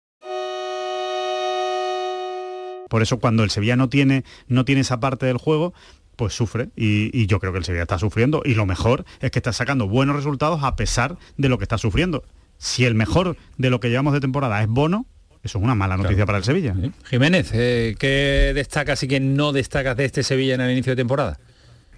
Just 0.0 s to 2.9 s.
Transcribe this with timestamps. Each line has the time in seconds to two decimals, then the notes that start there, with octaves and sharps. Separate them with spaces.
0.25 F#4 D#5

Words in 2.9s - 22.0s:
Por eso cuando el Sevilla no tiene, no tiene esa parte del juego, pues sufre y, y yo creo que el Sevilla está sufriendo y lo mejor es que está sacando buenos resultados a pesar de lo que está sufriendo. Si el mejor de lo que llevamos de temporada es Bono, eso es una mala noticia para el Sevilla. Jiménez, eh, ¿qué destacas y qué no destacas de este Sevilla en el inicio de temporada?